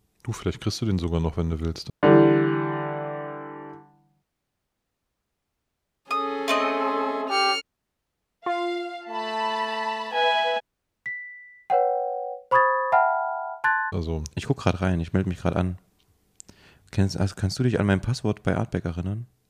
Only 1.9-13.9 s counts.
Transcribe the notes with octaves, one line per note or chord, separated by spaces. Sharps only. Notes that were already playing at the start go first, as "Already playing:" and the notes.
D3 E3 G3
C#4 G#4 A4 D#6
A3 C4 D#5
G4 F6 C#7
F4 F5
A3 A5 B5
B4 E5 G#5
B6
B4 C#5 F#5 G5
C5 B5 C#6 D#6 G#6 A6
E5 F#5 G5 A5 B5 F6
A5 C6 F#6 G#6 A6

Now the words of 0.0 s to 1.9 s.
Du, vielleicht kriegst du den sogar noch, wenn du willst.